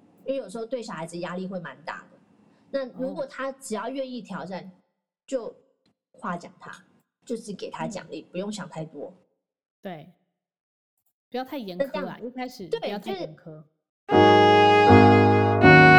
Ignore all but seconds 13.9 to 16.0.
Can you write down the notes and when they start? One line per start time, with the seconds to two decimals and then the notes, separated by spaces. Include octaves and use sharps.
14.11 G#2 F#3 D#4 F#4 G#4 A#4
14.87 G#1 G#2 G#3 F#4 A#4
15.62 D#2 D#3 F#3 C#4 F#4